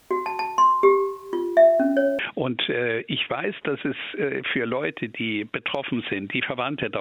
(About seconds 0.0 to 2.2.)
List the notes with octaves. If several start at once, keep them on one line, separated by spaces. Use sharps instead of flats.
F#4
A5
A5
C6
G4
F4
E5
C#4
C#5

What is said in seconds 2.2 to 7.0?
Und äh, ich weiß, dass es äh, für Leute, die betroffen sind, die Verwandte da